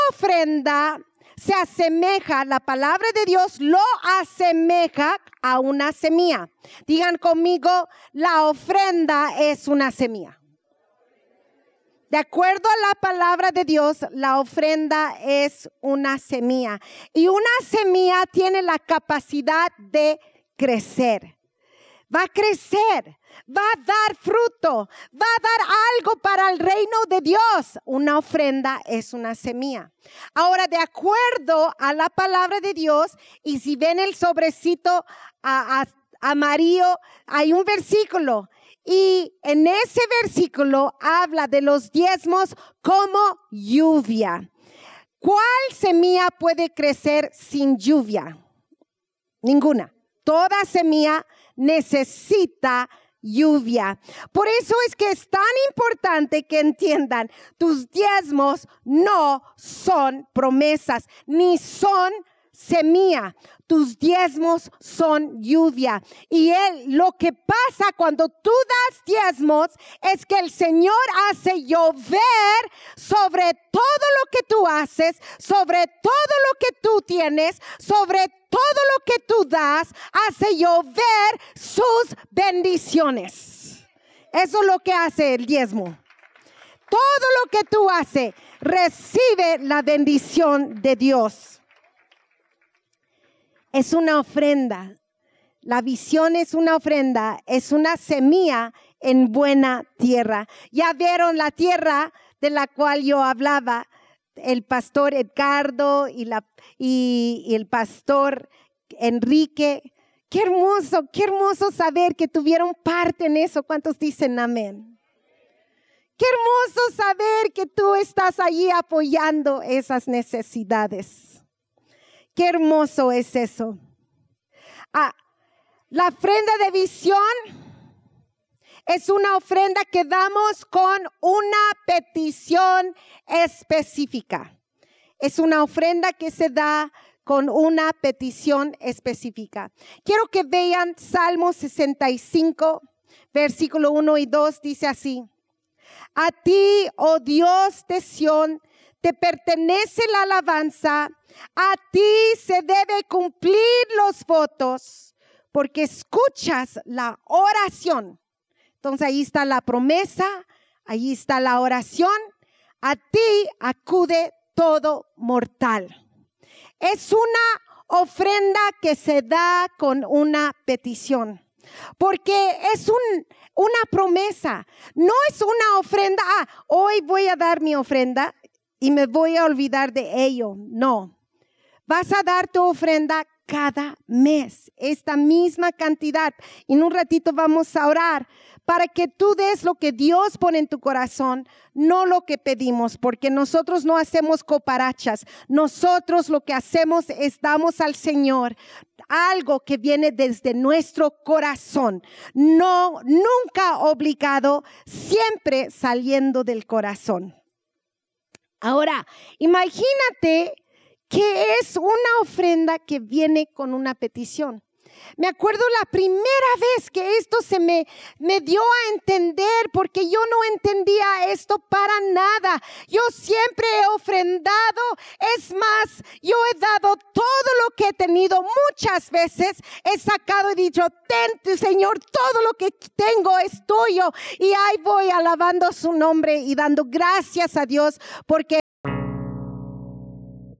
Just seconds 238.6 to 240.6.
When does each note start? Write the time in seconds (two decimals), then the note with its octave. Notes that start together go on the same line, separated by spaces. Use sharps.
238.85 B1 C#3